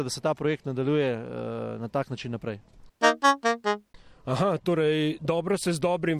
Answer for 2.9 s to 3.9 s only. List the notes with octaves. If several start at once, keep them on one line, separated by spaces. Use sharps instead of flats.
A#3 D#4
C#4
A#3
G#3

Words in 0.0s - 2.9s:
da se ta projekt nadaljuje uh, na tak način naprej.